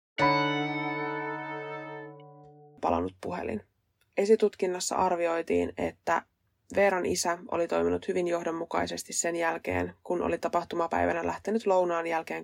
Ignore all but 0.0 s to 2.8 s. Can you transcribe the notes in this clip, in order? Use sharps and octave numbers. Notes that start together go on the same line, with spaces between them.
D3 D#4 A4 C#5 F#5 B5